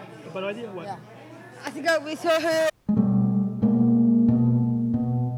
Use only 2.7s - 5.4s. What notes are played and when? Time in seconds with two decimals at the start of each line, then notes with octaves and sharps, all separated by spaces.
2.89 G#3
2.97 B2 G3 A3
3.62 B2 G#3 A#3
4.28 B2
4.94 B2